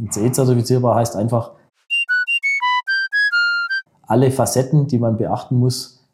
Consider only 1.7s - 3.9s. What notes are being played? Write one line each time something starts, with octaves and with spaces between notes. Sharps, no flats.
F7
F#6
F7
C#7
B5
G6
G#6
F6
G6